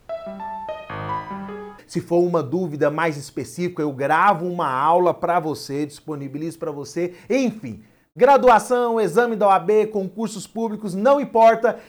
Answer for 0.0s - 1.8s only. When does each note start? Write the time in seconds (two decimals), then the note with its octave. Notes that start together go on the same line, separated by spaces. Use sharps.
0.09 E5
0.26 G3
0.40 A5
0.69 D#5
0.89 G#1
1.09 B5
1.30 G3
1.49 G#4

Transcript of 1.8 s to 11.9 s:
Se for uma dúvida mais específica, eu gravo uma aula para você, disponibilizo para você. Enfim, Graduação, exame da OAB, concursos públicos, não importa.